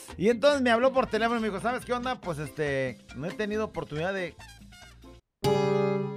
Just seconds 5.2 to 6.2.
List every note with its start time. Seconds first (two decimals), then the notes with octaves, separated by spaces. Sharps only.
5.44 C#3 G3 G#4